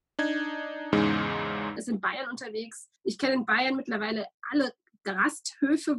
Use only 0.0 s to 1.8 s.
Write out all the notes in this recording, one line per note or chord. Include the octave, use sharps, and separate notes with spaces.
D4 D#4 G#6
E2 G#2 C#3 G#3 D#4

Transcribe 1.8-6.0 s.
ist in Bayern unterwegs. Ich kenne in Bayern mittlerweile alle Rasthöfe,